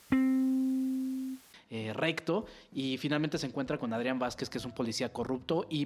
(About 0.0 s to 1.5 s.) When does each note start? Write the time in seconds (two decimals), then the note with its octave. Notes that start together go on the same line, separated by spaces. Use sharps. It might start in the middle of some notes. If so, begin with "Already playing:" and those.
0.12 C4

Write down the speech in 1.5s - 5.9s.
Eh, recto, y finalmente se encuentra con Adrián Vázquez, que es un policía corrupto, y